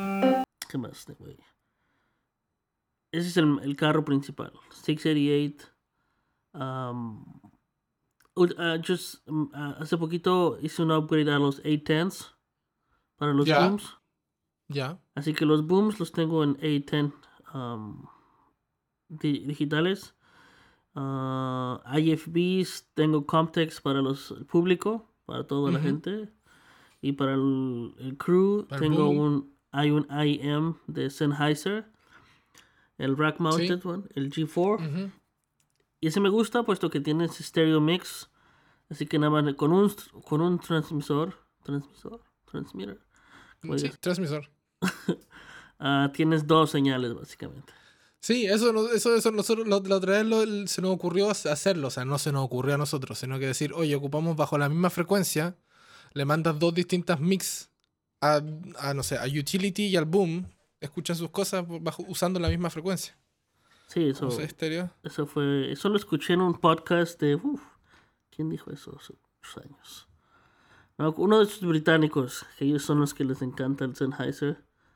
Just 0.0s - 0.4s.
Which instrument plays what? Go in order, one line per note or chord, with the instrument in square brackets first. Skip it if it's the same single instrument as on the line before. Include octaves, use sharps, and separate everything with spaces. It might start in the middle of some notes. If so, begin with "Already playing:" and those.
Already playing: [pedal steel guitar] G3
[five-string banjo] C4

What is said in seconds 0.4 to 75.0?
¿Qué más? güey? Ese es el, el carro principal. 688. Um, uh, just, uh, hace poquito hice un upgrade a los 810s para los booms. Ya. Así que los booms los tengo en A10 um, di- digitales. Ah, IFBs, tengo Comtex para los, el público, para toda la gente. Y para el, el crew, Para tengo un, hay un IM de Sennheiser, el rack mounted Sí. one, el G4. Ujú. Y ese me gusta puesto que tiene stereo mix. Así que nada más con un, con un transmisor, transmisor, transmitter, Sí, transmisor. ah, tienes dos señales básicamente. Sí, eso, eso, eso nosotros la, la otra vez lo- se nos ocurrió hacerlo, o sea, no se nos ocurrió a nosotros, sino que decir, oye, ocupamos bajo la misma frecuencia, le mandas dos distintas mix a, a, no sé, a Utility y al Boom, escuchan sus cosas bajo, usando la misma frecuencia. Sí, eso, estéreo. eso fue, eso lo escuché en un podcast de, uf, ¿quién dijo eso hace muchos años? No, uno de esos británicos, que ellos son los que les encanta el Sennheiser,